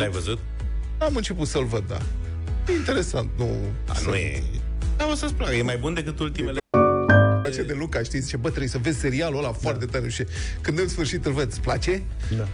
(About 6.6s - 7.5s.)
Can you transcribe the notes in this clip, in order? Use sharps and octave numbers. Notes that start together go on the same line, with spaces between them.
F#1 F#4 D5 C#6 D6
G#1 D5 G6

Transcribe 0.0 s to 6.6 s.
L-ai văzut? Am început să-l văd, da. E interesant, nu... A, nu e... A, Da, o să-ți placă. E mai bun decât Îmi ultimele...